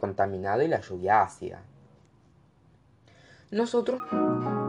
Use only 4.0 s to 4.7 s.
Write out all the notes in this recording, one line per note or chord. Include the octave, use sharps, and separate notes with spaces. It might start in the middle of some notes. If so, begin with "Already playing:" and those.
Already playing: D#6
F#3 B3 D#4
B2
G#3 C#4